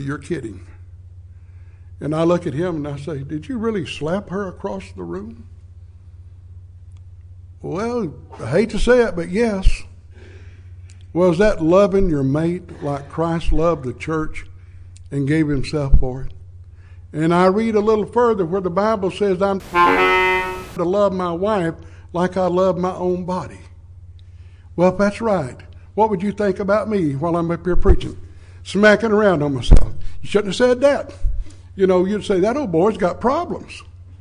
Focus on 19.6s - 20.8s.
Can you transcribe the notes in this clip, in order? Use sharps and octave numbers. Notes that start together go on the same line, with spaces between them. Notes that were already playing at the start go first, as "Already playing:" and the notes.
F3
F#2
F#3